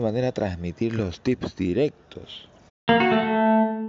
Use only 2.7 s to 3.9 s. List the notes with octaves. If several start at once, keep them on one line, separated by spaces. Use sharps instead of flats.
A#3
F#4
A3
A3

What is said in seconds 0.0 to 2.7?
manera transmitir los tips directos.